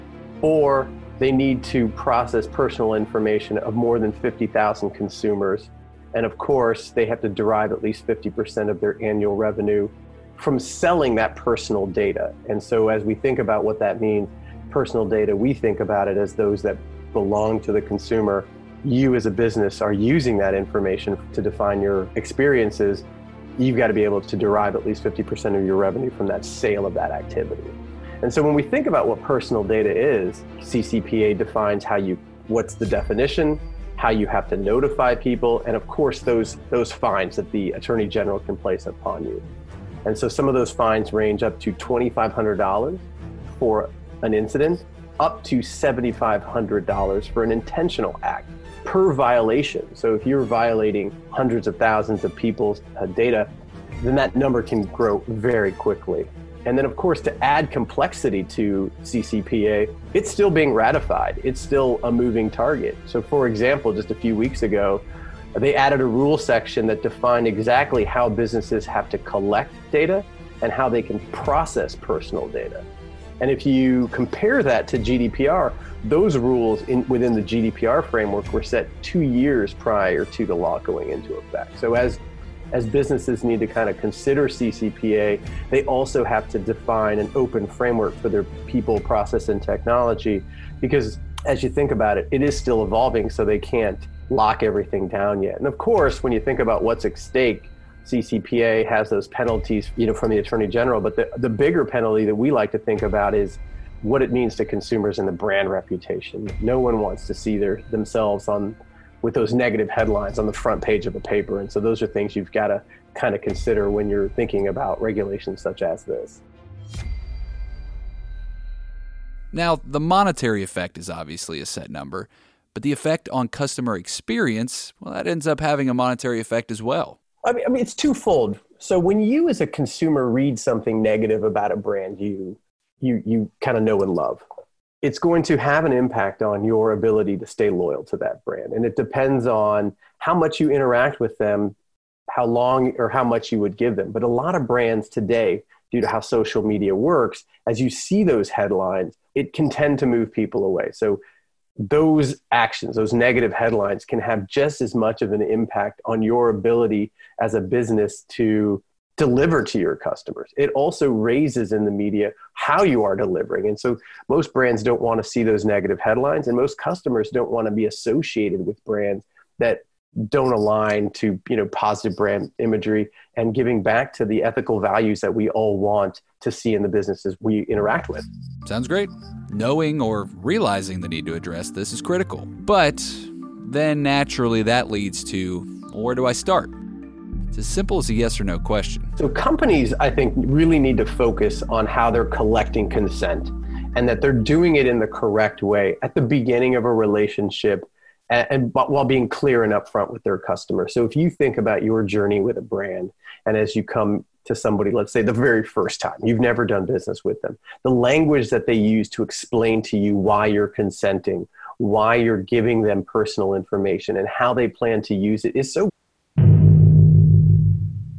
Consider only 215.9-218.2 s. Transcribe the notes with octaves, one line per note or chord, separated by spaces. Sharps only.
G#1 G2 B2 D#3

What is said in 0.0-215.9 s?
or they need to process personal information of more than 50,000 consumers. And of course, they have to derive at least 50% of their annual revenue from selling that personal data. And so, as we think about what that means, personal data, we think about it as those that belong to the consumer. You, as a business, are using that information to define your experiences. You've got to be able to derive at least 50% of your revenue from that sale of that activity. And so, when we think about what personal data is, CCPA defines how you, what's the definition, how you have to notify people, and of course, those, those fines that the Attorney General can place upon you. And so some of those fines range up to $2,500 for an incident, up to $7,500 for an intentional act per violation. So if you're violating hundreds of thousands of people's uh, data, then that number can grow very quickly. And then, of course, to add complexity to CCPA, it's still being ratified. It's still a moving target. So, for example, just a few weeks ago, they added a rule section that defined exactly how businesses have to collect data and how they can process personal data. And if you compare that to GDPR, those rules in, within the GDPR framework were set two years prior to the law going into effect. So as as businesses need to kind of consider CCPA, they also have to define an open framework for their people, process, and technology. Because as you think about it, it is still evolving, so they can't lock everything down yet. And of course, when you think about what's at stake, CCPA has those penalties, you know, from the Attorney General. But the, the bigger penalty that we like to think about is what it means to consumers and the brand reputation. No one wants to see their themselves on with those negative headlines on the front page of a paper. And so those are things you've got to kind of consider when you're thinking about regulations such as this. Now, the monetary effect is obviously a set number, but the effect on customer experience, well, that ends up having a monetary effect as well. I mean, I mean, it's twofold. So when you, as a consumer, read something negative about a brand you you you kind of know and love, it's going to have an impact on your ability to stay loyal to that brand, and it depends on how much you interact with them, how long or how much you would give them. But a lot of brands today, due to how social media works, as you see those headlines, it can tend to move people away. So those actions, those negative headlines can have just as much of an impact on your ability as a business to deliver to your customers. It also raises in the media how you are delivering. And so most brands don't want to see those negative headlines, and most customers don't want to be associated with brands that don't align to you know positive brand imagery and giving back to the ethical values that we all want to see in the businesses we interact with. Sounds great knowing or realizing the need to address this is critical. But then naturally that leads to where do I start? It's as simple as a yes or no question. So companies, I think, really need to focus on how they're collecting consent and that they're doing it in the correct way at the beginning of a relationship and, and while being clear and upfront with their customer. So if you think about your journey with a brand and as you come to somebody, let's say the very first time, you've never done business with them, the language that they use to explain to you why you're consenting, why you're giving them personal information, and how they plan to use it is so